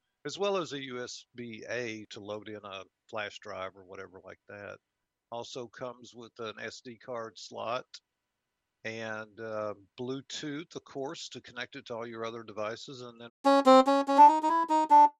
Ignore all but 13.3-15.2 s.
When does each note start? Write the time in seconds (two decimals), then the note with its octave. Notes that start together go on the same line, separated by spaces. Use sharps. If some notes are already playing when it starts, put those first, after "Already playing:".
13.45 C#4
13.66 C4
13.87 C#4
14.08 C#4
14.18 D4
14.28 D#4
14.43 D#4
14.49 E4
14.69 D#4
14.90 D4